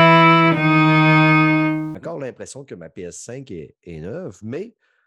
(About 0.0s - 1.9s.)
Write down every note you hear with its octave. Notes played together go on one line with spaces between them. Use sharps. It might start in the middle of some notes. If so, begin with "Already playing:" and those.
Already playing: E3 E4
D#3 D#4